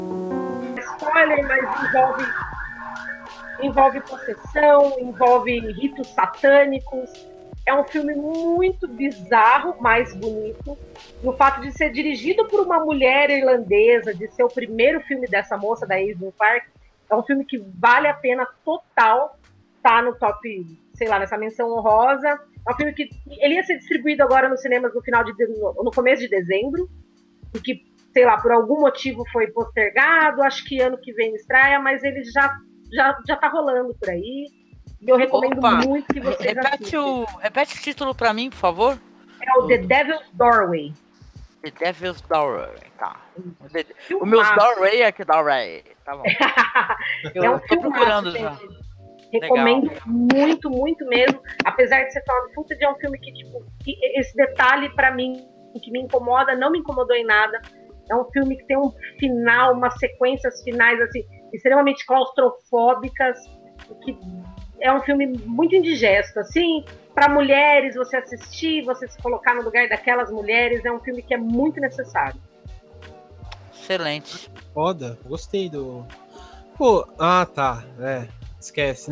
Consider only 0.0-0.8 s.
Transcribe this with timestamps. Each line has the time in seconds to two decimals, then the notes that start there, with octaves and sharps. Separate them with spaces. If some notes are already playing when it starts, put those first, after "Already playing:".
Already playing: F#3 E4
0.11 F#3
0.31 C4
0.49 B3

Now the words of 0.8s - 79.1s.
spoiler, mas envolve envolve possessão, envolve ritos satânicos. É um filme muito bizarro, mas bonito. No fato de ser dirigido por uma mulher irlandesa, de ser o primeiro filme dessa moça, da Aislinn Park, é um filme que vale a pena total tá no top, sei lá, nessa menção honrosa. É um filme que ele ia ser distribuído agora nos cinemas no final de no começo de dezembro e que sei lá por algum motivo foi postergado. Acho que ano que vem estreia, mas ele já já já tá rolando por aí. E eu recomendo Opa, muito que vocês repete o repete o título para mim, por favor. É o The Devil's Doorway. The Devil's Doorway, tá. O meu Doorway é que Doorway, tá bom. eu é um tô procurando já. Recomendo Legal. muito, muito mesmo. Apesar de ser falando puta é um filme que, tipo, esse detalhe para mim, que me incomoda, não me incomodou em nada. É um filme que tem um final, umas sequências finais, assim, extremamente claustrofóbicas, que é um filme muito indigesto, assim, para mulheres, você assistir, você se colocar no lugar daquelas mulheres, é um filme que é muito necessário. Excelente. Foda, gostei do. Pô, ah, tá, é. Esquece.